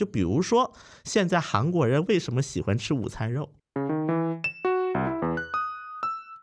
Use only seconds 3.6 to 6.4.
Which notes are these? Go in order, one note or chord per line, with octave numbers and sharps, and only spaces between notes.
C#3
D#3
E3
E7
F#4
C2
E4
E2
F#6
D#6
E6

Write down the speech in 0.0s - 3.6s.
就比如说，现在韩国人为什么喜欢吃午餐肉？